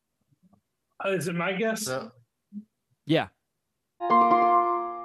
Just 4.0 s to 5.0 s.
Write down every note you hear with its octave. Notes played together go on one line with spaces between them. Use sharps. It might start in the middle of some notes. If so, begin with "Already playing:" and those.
Already playing: F4 G#5 A#5
A#3 C6
D6
F4 C6
D6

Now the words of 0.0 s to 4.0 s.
is it my guess? So Yeah.